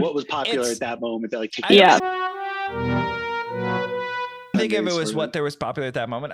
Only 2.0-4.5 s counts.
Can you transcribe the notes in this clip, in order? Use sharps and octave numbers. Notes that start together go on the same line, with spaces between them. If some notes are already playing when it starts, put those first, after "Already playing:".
Already playing: F#4
G4
E2 B2 G3 A#4
A#2 F#3 B4
B4